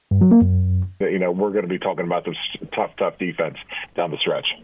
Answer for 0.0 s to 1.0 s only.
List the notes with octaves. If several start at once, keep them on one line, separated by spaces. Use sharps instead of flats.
G2
F#3
A#3
F#2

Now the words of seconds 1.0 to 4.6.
You know, we're going to be talking about this tough, tough defense down the stretch.